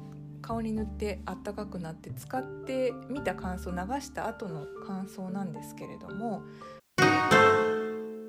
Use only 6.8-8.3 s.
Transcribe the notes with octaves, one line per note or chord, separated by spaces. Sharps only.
D#4 F#4
A3 C5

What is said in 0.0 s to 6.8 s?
顔に塗ってあったかくなって使ってみた感想流した後の感想なんですけれども